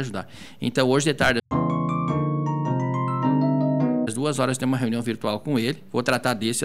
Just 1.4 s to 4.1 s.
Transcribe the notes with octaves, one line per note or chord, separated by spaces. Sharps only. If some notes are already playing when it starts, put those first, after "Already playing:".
E2 C#3 E3 G#3 C#4 C6
C#6
D6
D3 F3 A#3 D#4 C#6
A#5
C3 F3 G#3 A#5
B5
C6
E6
D3 G3 C4 D#4 A#5
E5
D#5
D#3 F#3 B3 D#4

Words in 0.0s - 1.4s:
ajudar. Então, hoje de tarde,